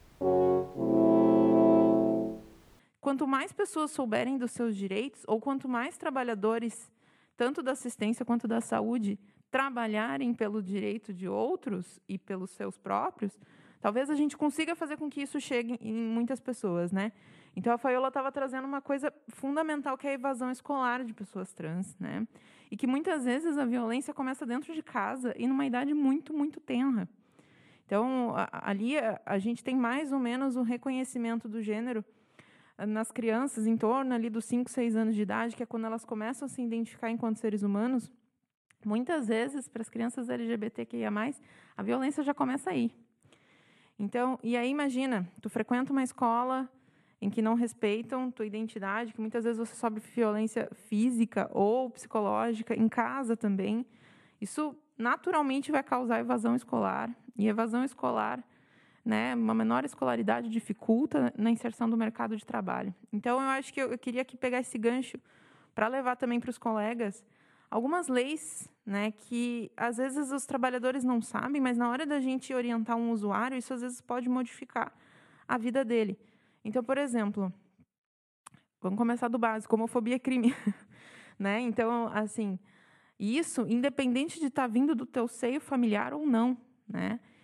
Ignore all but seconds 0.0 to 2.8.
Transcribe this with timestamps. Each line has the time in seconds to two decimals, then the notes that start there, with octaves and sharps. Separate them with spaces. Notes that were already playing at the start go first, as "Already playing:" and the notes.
0.22 F#2 C#3 C#4 F#4
0.77 C3 F#3 A3 E4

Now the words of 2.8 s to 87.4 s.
quanto mais pessoas souberem dos seus direitos, ou quanto mais trabalhadores, tanto da assistência quanto da saúde, trabalharem pelo direito de outros e pelos seus próprios, talvez a gente consiga fazer com que isso chegue em muitas pessoas, né? Então a Faiola estava trazendo uma coisa fundamental que é a evasão escolar de pessoas trans, né? E que muitas vezes a violência começa dentro de casa e numa idade muito, muito tenra. Então, ali a, a gente tem mais ou menos um reconhecimento do gênero ah, nas crianças em torno ali dos 5, 6 anos de idade, que é quando elas começam a se identificar enquanto seres humanos. Muitas vezes, para as crianças LGBTQIA+, a violência já começa aí. Então, e aí imagina, tu frequenta uma escola em que não respeitam tua identidade, que muitas vezes você sofre violência física ou psicológica, em casa também. Isso naturalmente vai causar evasão escolar. E evasão escolar, né, uma menor escolaridade dificulta na inserção do mercado de trabalho. Então, eu acho que eu, queria aqui pegar esse gancho para levar também para os colegas algumas leis né, que às vezes os trabalhadores não sabem, mas na hora da gente orientar um usuário, isso às vezes pode modificar a vida dele. Então, por exemplo, vamos começar do básico, homofobia é crime, né? Então, assim, isso independente de estar tá vindo do teu seio familiar ou não, né?